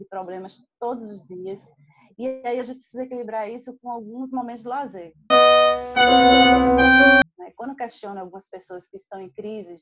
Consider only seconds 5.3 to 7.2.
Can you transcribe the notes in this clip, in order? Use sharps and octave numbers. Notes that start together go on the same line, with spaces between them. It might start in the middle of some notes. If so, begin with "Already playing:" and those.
Already playing: B3 D#5
B3 F#5
C4
B3
C4
B3
C4
B3
C4 G5
C#4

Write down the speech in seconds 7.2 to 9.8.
Né? Quando eu questiono algumas pessoas que estão em crises